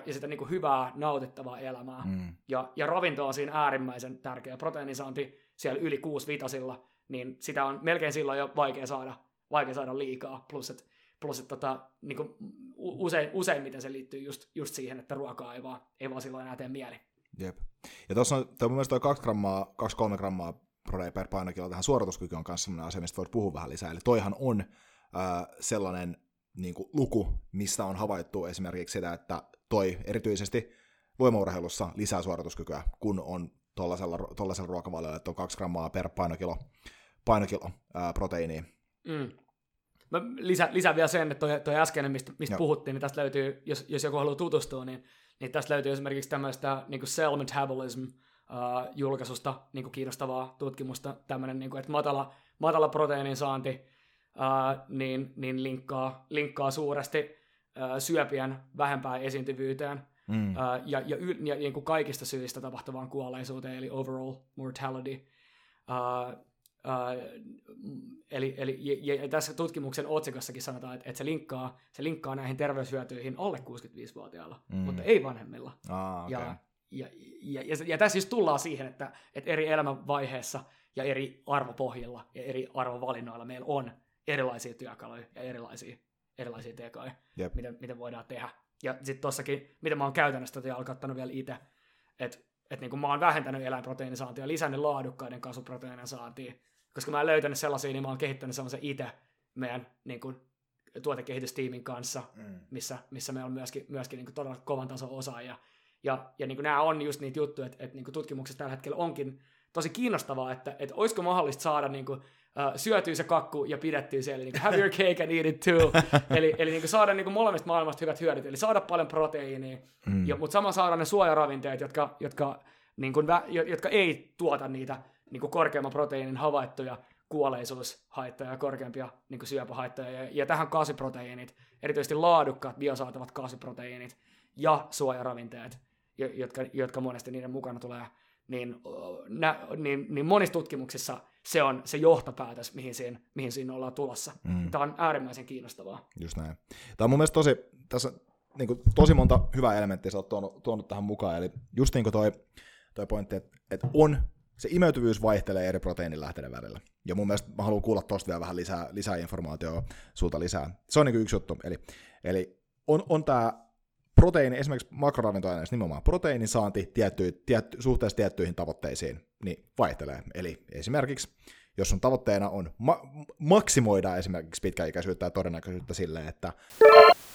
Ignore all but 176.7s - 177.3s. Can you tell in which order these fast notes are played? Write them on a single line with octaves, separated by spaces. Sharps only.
A4 D5 E5 C6 F5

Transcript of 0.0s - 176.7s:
ja sitä niin hyvää, nautittavaa elämää. Mm. Ja, ja ravinto on siinä äärimmäisen tärkeä. Proteiinisaanti siellä yli kuusi vitasilla, niin sitä on melkein silloin jo vaikea saada, vaikea saada liikaa, plus että plus, et tota, niin usein, useimmiten se liittyy just, just siihen, että ruokaa ei vaan, ei vaan silloin enää tee mieli. Jep. Ja tuossa on, toi mun mielestä toi 2 grammaa, 2-3 grammaa protein per painokilo tähän suorituskyky on kanssa sellainen asia, mistä voit puhua vähän lisää. Eli toihan on äh, sellainen niin kuin, luku, mistä on havaittu esimerkiksi sitä, että toi erityisesti voimaurheilussa lisää suorituskykyä, kun on tuollaisella ruokavaliolla, että on 2 grammaa per painokilo, painokilo ää, proteiiniä. Mm. Mä lisä, lisään vielä sen, että toi, toi äskeinen, mistä, mistä puhuttiin, niin tästä löytyy, jos, jos joku haluaa tutustua, niin, niin tästä löytyy esimerkiksi tämmöistä niin kuin cell metabolism uh, julkaisusta niin kuin kiinnostavaa tutkimusta, tämmöinen, niin kuin, että matala, matala proteiinin saanti uh, niin, niin linkkaa, linkkaa suuresti uh, syöpien vähempään esiintyvyyteen mm. uh, ja, ja, ja, ja niin kuin kaikista syistä tapahtuvaan kuolleisuuteen, eli overall mortality. Uh, Uh, eli, eli ja, ja tässä tutkimuksen otsikossakin sanotaan, että, että se, linkkaa, se linkkaa näihin terveyshyötyihin alle 65-vuotiailla, mm. mutta ei vanhemmilla. Ah, okay. ja, ja, ja, ja, ja tässä siis tullaan siihen, että, että eri elämänvaiheessa ja eri arvopohjilla ja eri arvovalinnoilla meillä on erilaisia työkaluja ja erilaisia erilaisia tekoja, miten, miten voidaan tehdä. Ja sitten tossakin, mitä mä oon käytännössä tota alkaa vielä itse, että et niin mä oon vähentänyt eläinproteiinisaantia ja lisännyt laadukkaiden kasvuproteiinien saantia, koska mä en löytänyt sellaisia, niin mä oon kehittänyt sellaisen itse meidän niin kuin, tuotekehitystiimin kanssa, mm. missä, missä meillä on myöskin, myöskin niin kuin todella kovan tason osaajia. Ja, ja niin kuin nämä on just niitä juttuja, että, että niin kuin tutkimuksessa tällä hetkellä onkin tosi kiinnostavaa, että, että olisiko mahdollista saada niin kuin, uh, syötyä se kakku ja pidettyä se, eli niin kuin, have your cake and eat it too. eli eli niin kuin saada niin kuin molemmista maailmasta hyvät hyödyt, eli saada paljon proteiinia, mm. ja, mutta samalla saada ne suojaravinteet, jotka, jotka, niin kuin, jotka ei tuota niitä niin kuin korkeamman proteiinin havaittuja kuolleisuushaittoja ja korkeampia niin kuin syöpähaittoja. Ja, ja tähän kasviproteiinit, erityisesti laadukkaat biosaatavat kasviproteiinit ja suojaravinteet, jotka, jotka monesti niiden mukana tulee, niin, nä, niin, niin monissa tutkimuksissa se on se johtopäätös, mihin siinä, mihin siinä ollaan tulossa. Mm. Tämä on äärimmäisen kiinnostavaa. Just näin. Tämä on mun mielestä tosi, tässä niin kuin, tosi monta hyvää elementtiä sä oot tuonut, tuonut tähän mukaan, eli just niin kuin toi, toi pointti, että, että on se imeytyvyys vaihtelee eri proteiinilähteiden välillä. Ja mun mielestä mä haluan kuulla tosta vielä vähän lisää, lisää informaatiota sulta lisää. Se on niin yksi juttu. Eli, eli on, on tämä proteiini, esimerkiksi makroravintoaineissa nimenomaan proteiinin saanti tietty, tietty, suhteessa tiettyihin tavoitteisiin, niin vaihtelee. Eli esimerkiksi, jos sun tavoitteena on ma- maksimoida esimerkiksi pitkäikäisyyttä ja todennäköisyyttä sille, että,